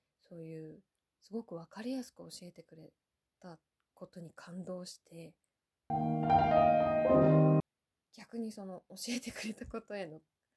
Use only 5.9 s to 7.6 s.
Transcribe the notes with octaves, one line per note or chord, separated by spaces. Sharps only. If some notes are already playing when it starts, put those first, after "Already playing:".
Already playing: D#3 A#3 F5 G5
F5
G5
F5
D#5
D#5
C5
D#3 G3 C4 D#5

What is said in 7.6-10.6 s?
逆にその教えてくれたことへの